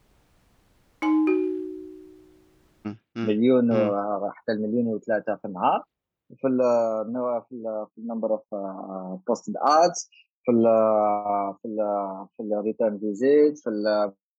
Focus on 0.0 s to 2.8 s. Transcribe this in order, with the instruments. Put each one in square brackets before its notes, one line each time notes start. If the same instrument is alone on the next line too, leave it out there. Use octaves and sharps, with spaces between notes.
[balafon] D#4 G#5
F#4